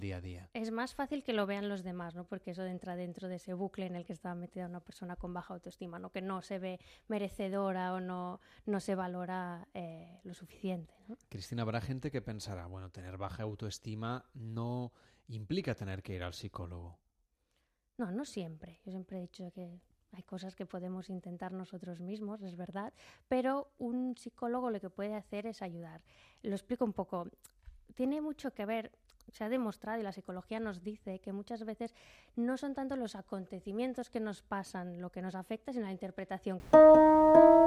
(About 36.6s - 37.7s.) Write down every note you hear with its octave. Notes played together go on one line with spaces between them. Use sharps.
D#4
D#4
E4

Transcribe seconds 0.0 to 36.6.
día a día. es más fácil que lo vean los demás, ¿no? Porque eso entra dentro de ese bucle en el que está metida una persona con baja autoestima, ¿no? Que no se ve merecedora o no, no se valora eh, lo suficiente, ¿no? Cristina, habrá gente que pensará, bueno, tener baja autoestima no implica tener que ir al psicólogo. No, no siempre. Yo siempre he dicho que hay cosas que podemos intentar nosotros mismos, es verdad, pero un psicólogo lo que puede hacer es ayudar. Lo explico un poco. Tiene mucho que ver, se ha demostrado y la psicología nos dice que muchas veces no son tanto los acontecimientos que nos pasan lo que nos afecta, sino la interpretación